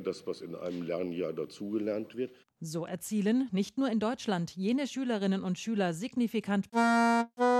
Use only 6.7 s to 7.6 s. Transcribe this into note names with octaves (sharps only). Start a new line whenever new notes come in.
A#3 A#4
B3 B4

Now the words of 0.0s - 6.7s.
das, was in einem Lernjahr dazugelernt wird. So erzielen nicht nur in Deutschland jene Schülerinnen und Schüler signifikant